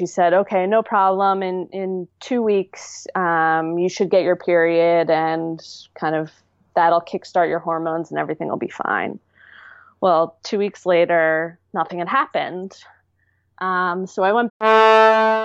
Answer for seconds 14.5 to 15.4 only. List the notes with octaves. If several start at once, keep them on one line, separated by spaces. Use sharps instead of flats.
A3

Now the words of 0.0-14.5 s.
she said, okay, no problem. In, in two weeks, um, you should get your period and kind of that'll kickstart your hormones and everything will be fine. Well, two weeks later, nothing had happened. Um, so I went